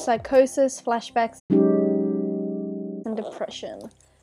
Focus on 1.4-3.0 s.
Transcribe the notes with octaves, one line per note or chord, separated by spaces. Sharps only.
F#3 G#3 C#4 D#4 G4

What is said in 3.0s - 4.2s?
and depression.